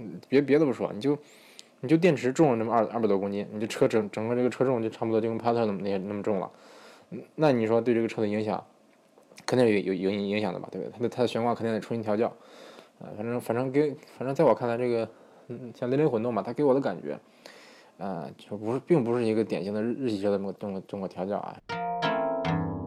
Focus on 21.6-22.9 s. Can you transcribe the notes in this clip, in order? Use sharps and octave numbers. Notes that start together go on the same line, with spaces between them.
F3 A#4
A3 C4 C#4 E4 A#4
E2 G2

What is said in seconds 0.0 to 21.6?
别别的不说，你就你就电池重了那么二二百多公斤，你这车整整个这个车重就差不多就跟帕特那么那那么重了。那你说对这个车的影响，肯定有有有影响的吧？对不对？它的它的悬挂肯定得重新调教。啊，反正反正给反正在我看来，这个嗯像雷凌混动吧，它给我的感觉。呃，就不是，并不是一个典型的日日系车的这么这么这么调教啊。